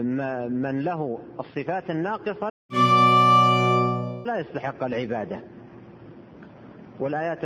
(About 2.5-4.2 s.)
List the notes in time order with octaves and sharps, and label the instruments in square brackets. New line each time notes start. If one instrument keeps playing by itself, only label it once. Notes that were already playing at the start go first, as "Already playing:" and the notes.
[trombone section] B2 F#3 [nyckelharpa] D5 D6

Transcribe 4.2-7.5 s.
لا يستحق العبادة. والآيات